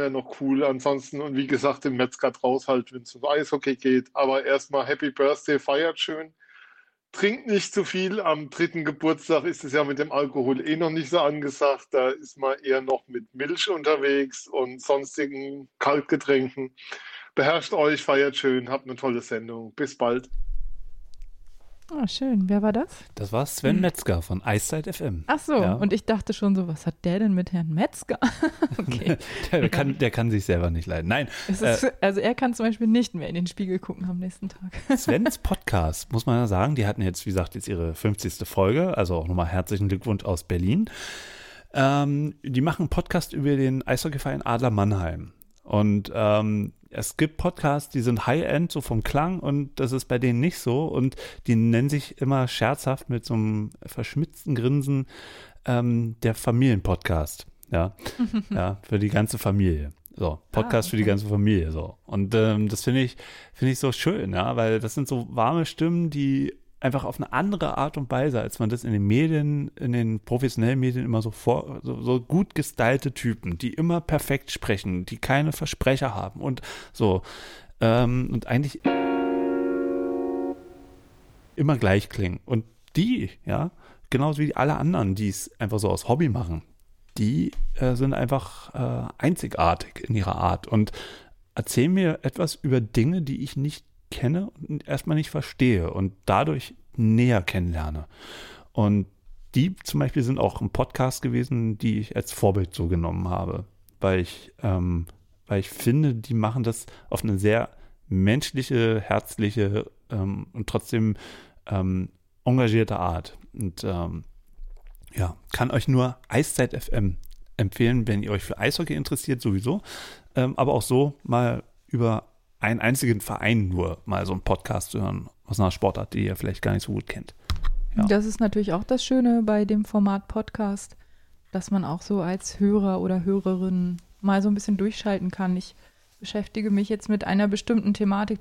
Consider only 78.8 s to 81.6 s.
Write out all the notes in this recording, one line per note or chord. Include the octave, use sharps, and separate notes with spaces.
C#4 F4 F#4 A#4 C#5 F5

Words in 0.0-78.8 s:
wäre noch cool. Ansonsten, und wie gesagt, den Metzger draus halt, wenn es um Eishockey geht. Aber erstmal Happy Birthday, feiert schön. Trinkt nicht zu viel. Am dritten Geburtstag ist es ja mit dem Alkohol eh noch nicht so angesagt. Da ist man eher noch mit Milch unterwegs und sonstigen Kaltgetränken. Beherrscht euch, feiert schön, habt eine tolle Sendung. Bis bald. Ah, schön. Wer war das? Das war Sven Metzger von Eiszeit FM. Ach so, Ja. und ich dachte schon so, was hat der denn mit Herrn Metzger? okay. der, kann, der kann sich selber nicht leiden. Nein, Es äh, ist, also er kann zum Beispiel nicht mehr in den Spiegel gucken am nächsten Tag. Svens Podcast, muss man ja sagen, die hatten jetzt, wie gesagt, jetzt ihre 50. Folge, also auch nochmal herzlichen Glückwunsch aus Berlin. Ähm, die machen einen Podcast über den Eishockeyverein Adler Mannheim. Und ähm, es gibt Podcasts, die sind High-End, so vom Klang, und das ist bei denen nicht so. Und die nennen sich immer scherzhaft mit so einem verschmitzten Grinsen ähm, der Familienpodcast. Ja, ja, für die ganze Familie. So, Podcast Ah, für die okay. ganze Familie. So. Und ähm, das finde ich, finde ich so schön, ja, weil das sind so warme Stimmen, die einfach auf eine andere Art und Weise, als man das in den Medien, in den professionellen Medien immer so vor, so, so gut gestylte Typen, die immer perfekt sprechen, die keine Versprecher haben und so, ähm, und eigentlich